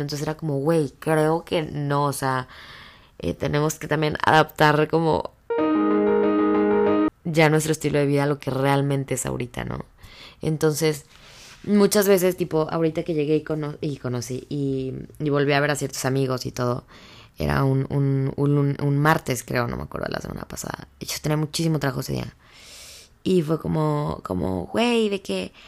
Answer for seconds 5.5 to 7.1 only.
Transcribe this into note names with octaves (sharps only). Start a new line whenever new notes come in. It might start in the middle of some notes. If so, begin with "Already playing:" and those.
Already playing: A#4
D#4
G#3
G#3
A#4
D#4
G#3
G#3
A#4
D#4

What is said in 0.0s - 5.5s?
Entonces era como, güey, creo que no, o sea eh, tenemos que también adaptar como